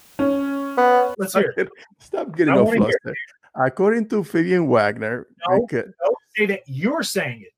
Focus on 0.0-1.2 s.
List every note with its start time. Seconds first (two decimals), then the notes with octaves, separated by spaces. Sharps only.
0.19 C#4
0.77 B3